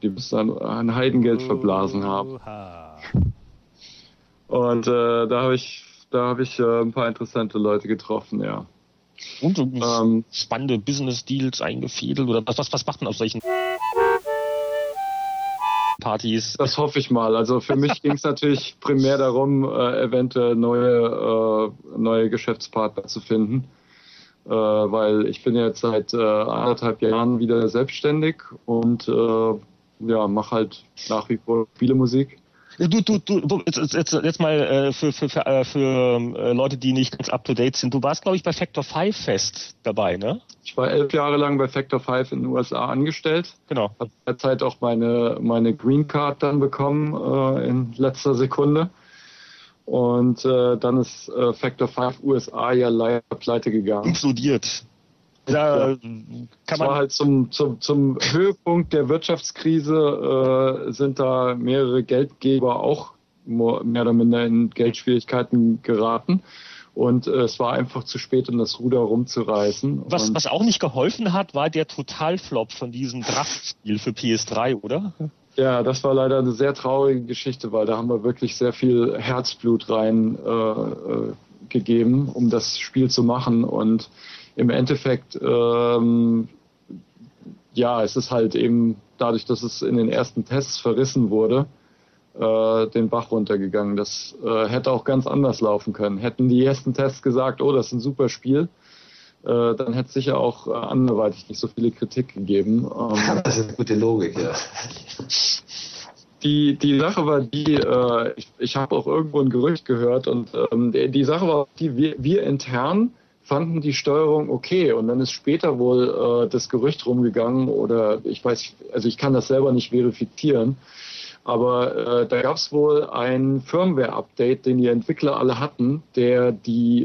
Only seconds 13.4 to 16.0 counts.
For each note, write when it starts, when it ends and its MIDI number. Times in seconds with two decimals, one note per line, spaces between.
13.45 13.79 66
13.45 13.79 76
13.80 13.93 81
13.80 13.93 83
13.94 14.15 66
13.94 14.15 67
13.94 14.15 70
13.94 14.15 81
14.25 14.92 69
14.25 14.92 74
14.95 15.57 79
15.60 15.90 80
15.60 15.90 81
15.60 15.90 83
15.60 15.90 86